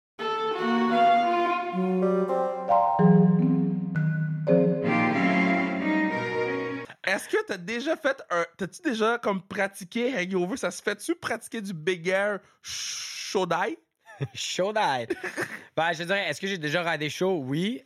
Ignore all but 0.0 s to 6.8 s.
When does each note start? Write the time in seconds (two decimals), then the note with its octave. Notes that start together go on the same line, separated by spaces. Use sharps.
0.19 A4
0.55 A#3 F#4
0.92 B3 F5
1.24 F4
1.73 F#3
2.02 G3
2.29 C4 D5
2.68 D5 F5 G5 A#5 C6
2.99 E3 F#3 G#4
3.39 B3 C4
3.95 D#3 F#6
4.47 F3 C4 G#4 C5 D5
4.84 A#2 D#3 F3 A#3 F4 G4
5.13 F#3 A3 C4 C#4 E4 F5
5.77 G3 D#4
6.10 B2 A#4
6.46 C#4